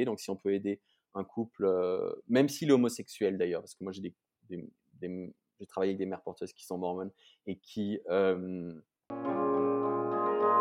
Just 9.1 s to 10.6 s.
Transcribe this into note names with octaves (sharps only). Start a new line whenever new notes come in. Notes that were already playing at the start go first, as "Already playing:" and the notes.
Already playing: A#2 C#4
C#3 G3 F4
A#2 G3
A#2 G#3
A#2 G#3 G#4
A#4
A#2 G#3 G#4